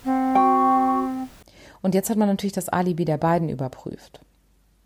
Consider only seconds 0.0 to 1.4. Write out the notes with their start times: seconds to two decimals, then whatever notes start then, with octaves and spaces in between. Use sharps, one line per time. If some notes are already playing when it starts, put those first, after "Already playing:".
0.05 C4 F#5
0.35 F#4 G5 C#6